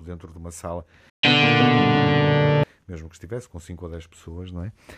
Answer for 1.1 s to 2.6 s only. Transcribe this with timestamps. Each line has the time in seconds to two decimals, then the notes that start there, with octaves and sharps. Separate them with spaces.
1.25 B2 D3 B3
1.43 A#2 A#3
1.60 B2 B3
1.76 G2 G3
1.94 F#2 F#3